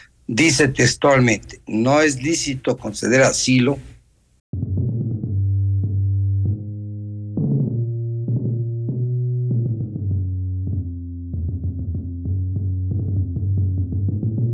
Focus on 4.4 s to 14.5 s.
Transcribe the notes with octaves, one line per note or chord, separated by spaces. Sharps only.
F2
F#2
B2
A#2
A2
G#2
G2
G2
G#2
D3
C#3
C3
B2
A#2
A#2
B2
A#2
B2
A#2
A2
G#2
G2
F#2
F#2
F2
E2
F2
F2
E2
F2
F#2
F#2
G#2
G2
F#2
F2
G2
F#2
F2
G2
G#2
A2
A#2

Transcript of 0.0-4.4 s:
Dice textualmente, no es lícito conceder asilo